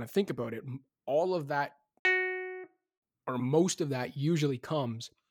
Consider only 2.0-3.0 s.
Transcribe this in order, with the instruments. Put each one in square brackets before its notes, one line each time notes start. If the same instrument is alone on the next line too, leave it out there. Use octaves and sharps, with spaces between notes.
[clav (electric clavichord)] F#4